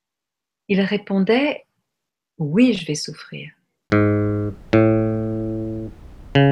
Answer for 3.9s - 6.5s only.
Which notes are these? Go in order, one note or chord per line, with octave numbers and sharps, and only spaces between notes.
G#2
A2
C#3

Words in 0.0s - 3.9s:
Il répondait oui, je vais souffrir.